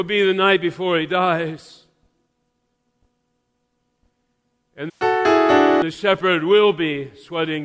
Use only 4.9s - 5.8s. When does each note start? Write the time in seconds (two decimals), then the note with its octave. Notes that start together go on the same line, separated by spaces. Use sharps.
5.01 F#4 A4
5.25 E4 G#4
5.49 D4 F#4